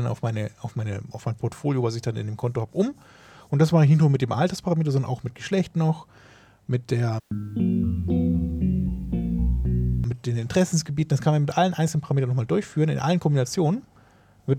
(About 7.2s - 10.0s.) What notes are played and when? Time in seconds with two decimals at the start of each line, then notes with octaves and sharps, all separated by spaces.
7.31 G#2
7.56 F#3 A#3
7.83 F2
8.08 F3 B3 F4
8.35 D#2
8.61 C#3 F#3
8.87 A#1
9.13 A#2 F3 A#3
9.38 B1
9.65 B2 F#3